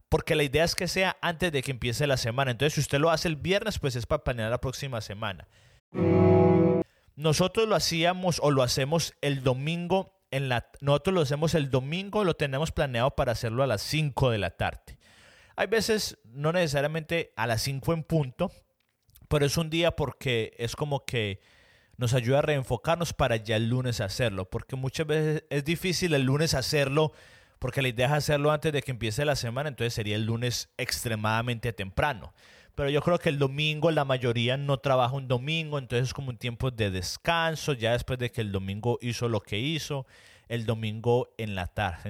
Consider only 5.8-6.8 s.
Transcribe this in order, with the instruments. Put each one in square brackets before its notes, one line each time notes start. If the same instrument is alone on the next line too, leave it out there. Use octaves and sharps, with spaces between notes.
[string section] G2 F#3 [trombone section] B2 E3